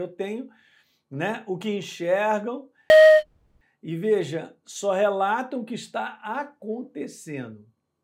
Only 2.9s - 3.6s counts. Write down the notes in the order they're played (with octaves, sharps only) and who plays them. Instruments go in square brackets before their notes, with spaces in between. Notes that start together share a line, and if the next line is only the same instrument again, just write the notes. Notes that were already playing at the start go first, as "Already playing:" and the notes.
Already playing: [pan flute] D#5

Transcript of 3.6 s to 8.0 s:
e veja, só relatam o que está acontecendo.